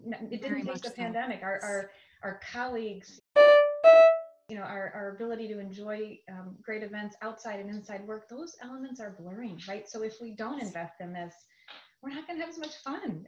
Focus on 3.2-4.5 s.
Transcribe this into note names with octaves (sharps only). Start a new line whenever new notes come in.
D5
E5